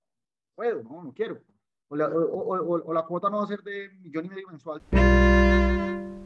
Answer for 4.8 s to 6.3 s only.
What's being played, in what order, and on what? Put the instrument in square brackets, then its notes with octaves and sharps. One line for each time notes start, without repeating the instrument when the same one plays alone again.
[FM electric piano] B1 [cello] G3 F4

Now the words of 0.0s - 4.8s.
puedo, no, no quiero o la, o, o, la, cuota no va a ser de millón y medio mensual,